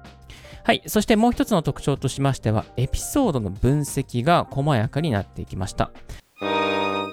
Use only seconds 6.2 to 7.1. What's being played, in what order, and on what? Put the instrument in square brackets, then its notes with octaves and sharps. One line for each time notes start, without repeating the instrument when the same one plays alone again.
[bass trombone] G2 [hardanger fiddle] D#4 A#4 [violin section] D#6